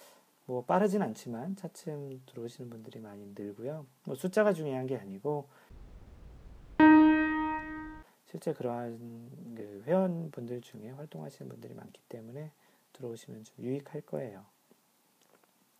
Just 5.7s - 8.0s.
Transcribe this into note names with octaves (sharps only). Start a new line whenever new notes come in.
D#4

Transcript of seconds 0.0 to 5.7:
뭐 빠르진 않지만 차츰 들어오시는 분들이 많이 늘고요. 뭐 숫자가 중요한 게 아니고